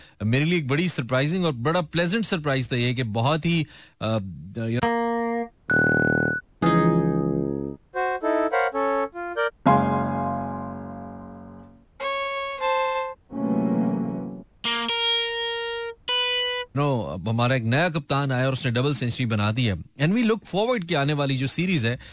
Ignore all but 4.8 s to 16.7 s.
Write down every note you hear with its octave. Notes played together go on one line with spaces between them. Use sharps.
A#3
D#1 F#6
C#2 E3 F3 D#4 G#4
F#4 C5
D#4 E4 A4
A#4 C5 C#5 F5 F#5 B5
C#4 A4 C#5
F4
A#4 D5 G6
F#1 G#3 F5 G#5 C6
C#5
C5 A5
C3 E3 F#3 A3 A#3 C#4
A#3
A#4
B4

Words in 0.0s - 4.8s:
मेरे लिए एक बड़ी सरप्राइजिंग और बड़ा प्लेजेंट सरप्राइज़ था ये कि बहुत ही यू